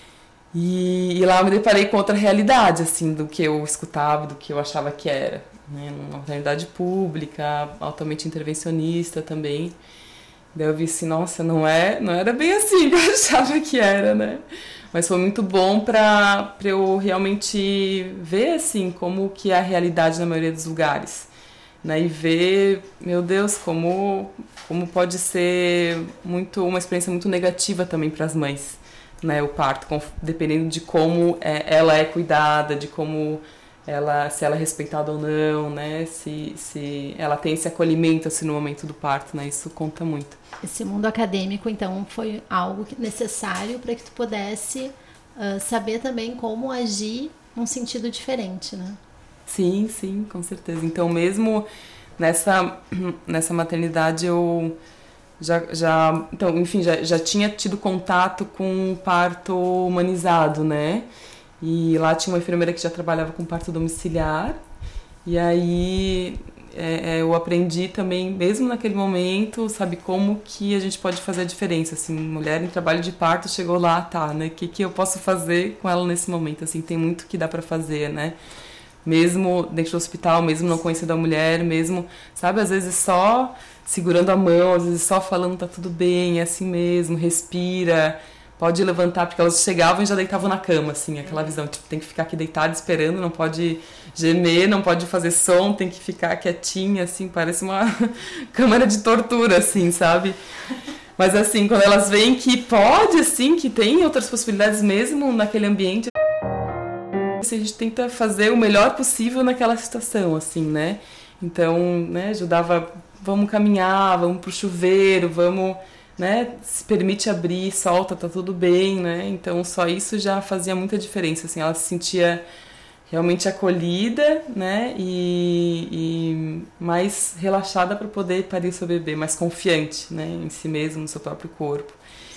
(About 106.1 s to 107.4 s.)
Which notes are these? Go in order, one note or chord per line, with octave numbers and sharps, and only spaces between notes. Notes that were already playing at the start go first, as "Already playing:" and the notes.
D#5
D#1
F4
G3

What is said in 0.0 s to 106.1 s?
E, e, lá eu me deparei com outra realidade assim do que eu escutava, do que eu achava que era, né? Uma maternidade pública, altamente intervencionista também. Daí eu vi assim, nossa, não é, não era bem assim que eu achava que era, né? Mas foi muito bom para eu realmente ver assim como que é a realidade na maioria dos lugares, né? E ver, meu Deus, como como pode ser muito uma experiência muito negativa também para as mães, né? O parto, dependendo de como é, ela é cuidada, de como ela se ela é respeitada ou não, né? Se, se ela tem esse acolhimento assim no momento do parto, né? Isso conta muito. Esse mundo acadêmico, então, foi algo necessário para que tu pudesse uh, saber também como agir num sentido diferente, né? Sim, sim, com certeza. Então, mesmo nessa nessa maternidade eu já, já então, enfim, já, já tinha tido contato com o parto humanizado, né? E lá tinha uma enfermeira que já trabalhava com parto domiciliar. E aí é, é, eu aprendi também, mesmo naquele momento, sabe, como que a gente pode fazer a diferença. Assim, mulher em trabalho de parto chegou lá, tá, né? O que, que eu posso fazer com ela nesse momento? Assim, tem muito que dá para fazer, né? Mesmo dentro do hospital, mesmo não conhecendo a mulher, mesmo, sabe, às vezes só segurando a mão, às vezes só falando tá tudo bem, é assim mesmo, respira pode levantar, porque elas chegavam e já deitavam na cama, assim, aquela visão, tipo, tem que ficar aqui deitado esperando, não pode gemer, não pode fazer som, tem que ficar quietinha, assim, parece uma câmara de tortura, assim, sabe? Mas assim, quando elas veem que pode, assim, que tem outras possibilidades mesmo naquele ambiente,